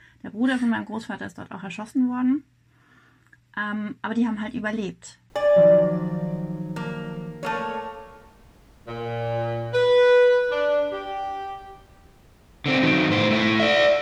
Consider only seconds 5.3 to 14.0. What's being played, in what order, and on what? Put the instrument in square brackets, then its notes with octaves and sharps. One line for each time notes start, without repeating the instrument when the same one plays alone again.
[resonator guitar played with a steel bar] D5 [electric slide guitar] G#5
[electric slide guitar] D#3 F3 F#3
[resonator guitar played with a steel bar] A#3
A3 A#3 C#5
[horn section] A#2
B4
D4
G4
[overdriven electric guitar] D3 C4
D#3 F#3
A2 C5
A3 E4
D5 E5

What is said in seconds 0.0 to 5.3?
Der Bruder von meinem Großvater ist dort auch erschossen worden. Ähm, aber die haben halt überlebt.